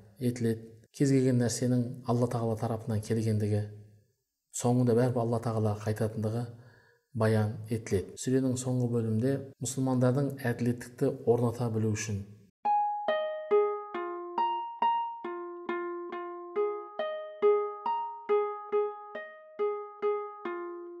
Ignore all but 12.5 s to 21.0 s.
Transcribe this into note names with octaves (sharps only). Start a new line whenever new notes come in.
G#5
D#5
G#4
F4
A#5
A#5
F4
F4
F4
G#4
D#5
G#4
A#5
G#4
G#4
D#5
G#4
G#4
F4